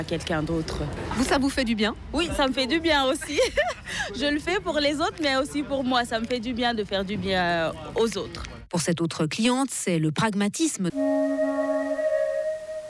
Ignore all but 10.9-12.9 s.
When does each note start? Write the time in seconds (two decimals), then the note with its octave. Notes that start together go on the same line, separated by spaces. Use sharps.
10.92 C#4 D#5
11.39 C#4
11.87 C#5